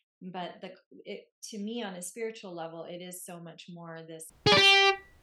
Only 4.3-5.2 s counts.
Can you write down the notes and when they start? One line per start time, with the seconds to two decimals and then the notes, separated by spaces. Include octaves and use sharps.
4.47 G#4
4.52 D5
4.57 G4